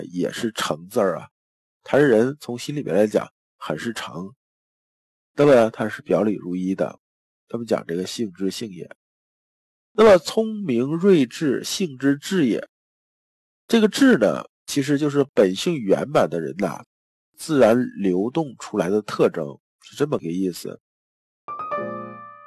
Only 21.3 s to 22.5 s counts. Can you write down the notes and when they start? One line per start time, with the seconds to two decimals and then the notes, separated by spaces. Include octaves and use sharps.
21.48 D6
21.59 D#6
21.71 D5 D6
21.78 A#2 F3 G#3